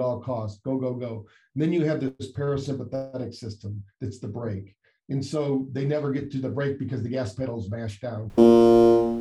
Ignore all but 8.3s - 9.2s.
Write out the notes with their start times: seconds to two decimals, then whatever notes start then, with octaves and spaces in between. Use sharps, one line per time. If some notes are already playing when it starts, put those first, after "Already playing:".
8.37 A#2